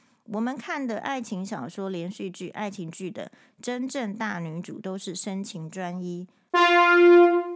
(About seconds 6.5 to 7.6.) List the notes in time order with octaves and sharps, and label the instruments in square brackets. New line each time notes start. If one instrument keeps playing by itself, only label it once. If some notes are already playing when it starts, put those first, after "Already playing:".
[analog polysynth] F4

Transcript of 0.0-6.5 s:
我们看的爱情小说、连续剧、爱情剧的真正大女主都是深情专一，